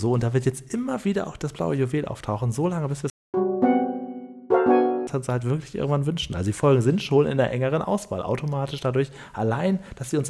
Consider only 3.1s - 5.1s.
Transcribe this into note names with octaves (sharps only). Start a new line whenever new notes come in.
G3 F#4
B3 C4 F#5
F#4 A4 A#4 C5 F5
B3 D4 F#4 F#5 G#5